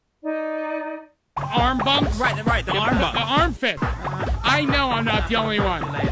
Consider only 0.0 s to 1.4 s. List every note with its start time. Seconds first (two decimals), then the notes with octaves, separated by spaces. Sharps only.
0.23 D#4 D5